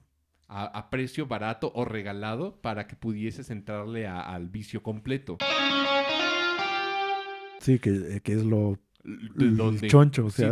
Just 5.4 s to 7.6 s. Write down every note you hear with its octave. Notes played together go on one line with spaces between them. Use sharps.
C#4
D#4
C#4
C#4
C#4
D#4
F4
G4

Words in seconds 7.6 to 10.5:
Sí, que, eh, que es lo De el donde, choncho, o sí, sea.